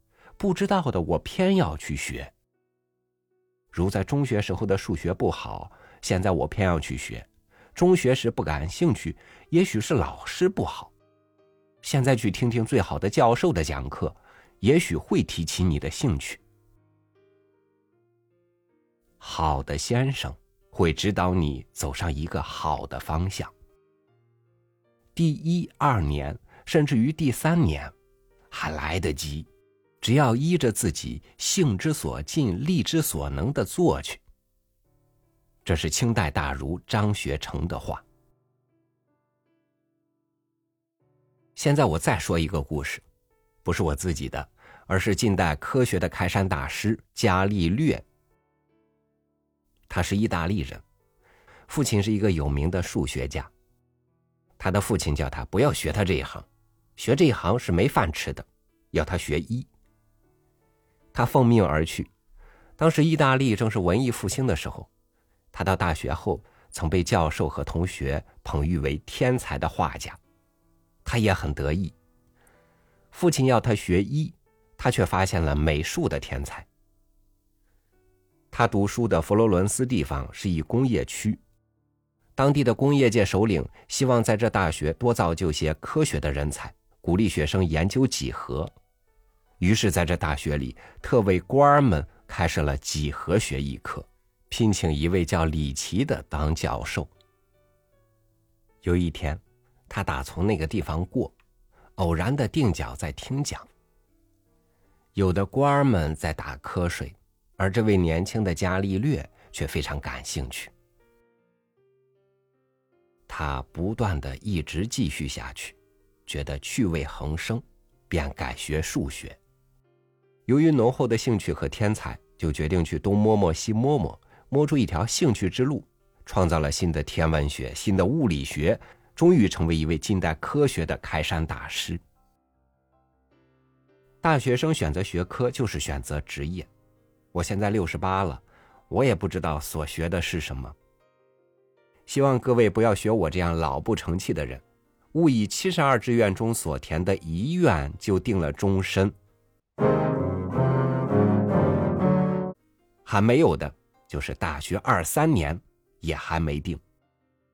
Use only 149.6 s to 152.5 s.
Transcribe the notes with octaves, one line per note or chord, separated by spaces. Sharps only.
D#2 C3 D#3 G#3 C4
F#2
E2 C3 F3
G#2 C#3 F#3
F#1 D#2 C3 F3 G3
D2 D3 F#3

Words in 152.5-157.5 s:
还没有的，就是大学二三年也还没定。